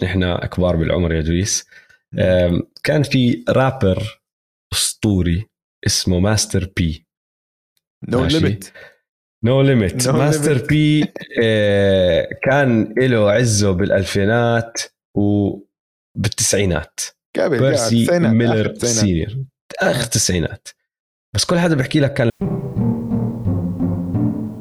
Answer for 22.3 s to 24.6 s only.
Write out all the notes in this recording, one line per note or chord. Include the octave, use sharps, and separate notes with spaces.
C3 E3 G3
A#2 G3 A#3
A#2 G3 A#3
G2 F3 C4
G2 F3 C4
A#2 A3 D4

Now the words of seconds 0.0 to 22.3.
نحن كبار بالعمر يا دويس. كان في رابر أسطوري اسمه Master P. No. Limit No Limit Master. P كان له عزه بالألفينات وبالتسعينات بيرسي ميلر. سينيور. آخر التسعينات بس كل حدا بيحكي لك كان